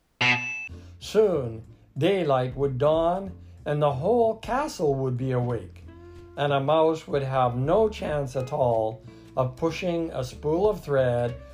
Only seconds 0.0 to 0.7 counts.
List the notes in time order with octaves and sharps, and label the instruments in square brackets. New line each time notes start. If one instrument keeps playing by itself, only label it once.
[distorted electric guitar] B2 [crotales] E7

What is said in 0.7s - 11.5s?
Soon daylight would dawn, and the whole castle would be awake, and a mouse would have no chance at all of pushing a spool of thread